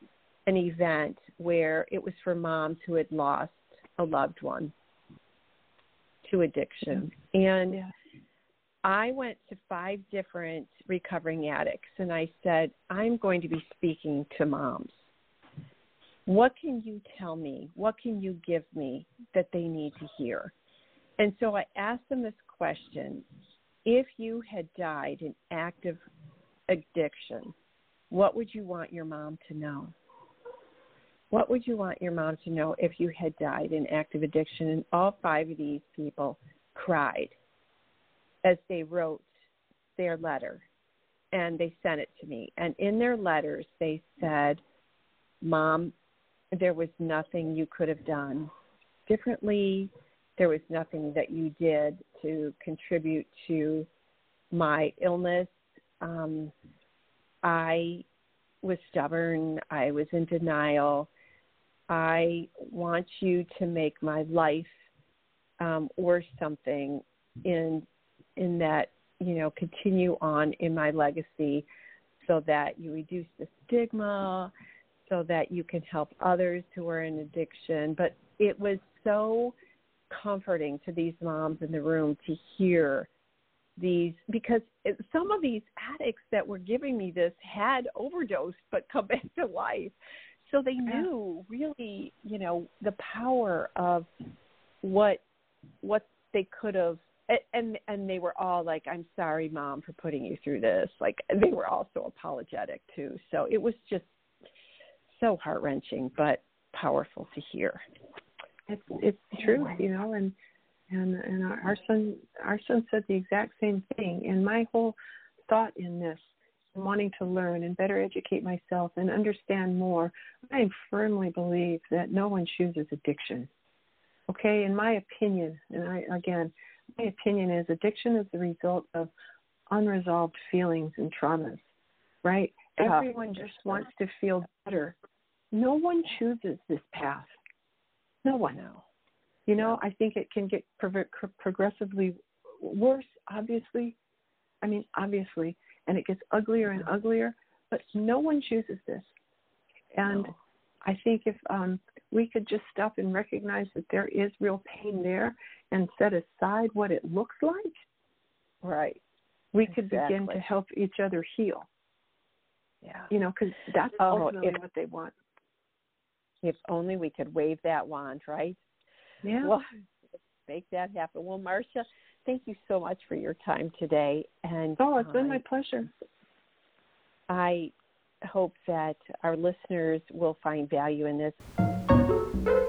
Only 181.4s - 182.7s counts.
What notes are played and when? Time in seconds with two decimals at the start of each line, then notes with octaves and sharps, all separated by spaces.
181.58 A2 F#3 F5
181.89 C#2 A2 B3 C#5 A#5 C#6
182.09 F#4 A4
182.34 C2
182.46 A4 B4 C5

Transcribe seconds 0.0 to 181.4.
an event where it was for moms who had lost a loved one to addiction, and yeah. I went to five different recovering addicts, and I said, I'm going to be speaking to moms. What can you tell me? What can you give me that they need to hear? And so I asked them this question If you had died in active addiction, what would you want your mom to know? What would you want your mom to know if you had died in active addiction? And all five of these people cried as they wrote their letter and they sent it to me. And in their letters, they said, Mom, there was nothing you could have done differently there was nothing that you did to contribute to my illness. Um, I was stubborn. I was in denial. I want you to make my life um, worth something in in that you know continue on in my legacy, so that you reduce the stigma, so that you can help others who are in addiction. But it was so comforting to these moms in the room to hear these because it, some of these addicts that were giving me this had overdosed but come back to life. So they knew really you know the power of what what they could have and and they were all like i'm sorry mom for putting you through this. Like they were also apologetic too. So it was just so heart wrenching but powerful to hear it's it's true, you know, and and and our, our son our son said the exact same thing. And my whole thought in this, wanting to learn and better educate myself and understand more, I firmly believe that no one chooses addiction. Okay, in my opinion, and I again, my opinion is addiction is the result of unresolved feelings and traumas. Right? Yeah. Everyone just wants to feel better. No one chooses this path. No one knows. You know, I think it can get pro- progressively worse, obviously. I mean, obviously, and it gets uglier and uglier, but no one chooses this. And no. I think if um, we could just stop and recognize that there is real pain there and set aside what it looks like, right, we could begin to help each other heal. Yeah. You know, because that's oh, ultimately if, what they want. If only we could wave that wand, right? Yeah. Well, make that happen. Well, Marcia, thank you so much for your time today. And oh, it's been my pleasure. I hope that our listeners will find value in this.